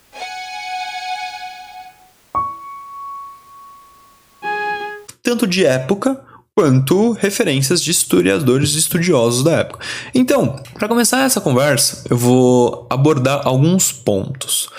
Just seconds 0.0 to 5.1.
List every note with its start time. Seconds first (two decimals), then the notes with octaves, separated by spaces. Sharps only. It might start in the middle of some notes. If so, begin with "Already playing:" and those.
0.14 F#5 G#5
2.35 C#6
4.44 G#4 G#5